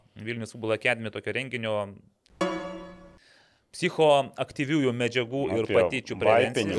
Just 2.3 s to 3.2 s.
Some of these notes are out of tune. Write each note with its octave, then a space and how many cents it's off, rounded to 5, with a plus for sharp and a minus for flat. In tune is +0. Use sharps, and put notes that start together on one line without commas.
F#3 -45 E4 +0 C#5 +35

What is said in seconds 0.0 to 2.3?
Vilnius futbolo akademijos tokio renginio